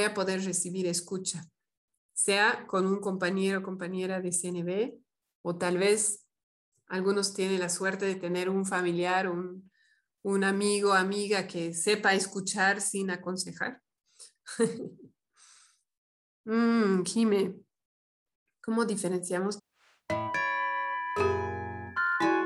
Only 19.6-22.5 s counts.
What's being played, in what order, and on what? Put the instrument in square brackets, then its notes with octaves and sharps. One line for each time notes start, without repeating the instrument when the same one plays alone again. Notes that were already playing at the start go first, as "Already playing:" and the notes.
[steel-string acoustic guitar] A2 [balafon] D#5 [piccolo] B5
[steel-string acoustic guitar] C#5 [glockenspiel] G#6 A6 D7
[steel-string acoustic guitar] F#2 A#2 G#5 [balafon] G4 G#4
[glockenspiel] C6 F#6 A6 [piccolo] F6
[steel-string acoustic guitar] G#3 F#4 [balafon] E4 D5 [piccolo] G#5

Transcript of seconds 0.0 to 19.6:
a poder recibir escucha, sea con un compañero o compañera de CNB o tal vez algunos tienen la suerte de tener un familiar, un, un amigo, amiga que sepa escuchar sin aconsejar. mm, Jime, ¿cómo diferenciamos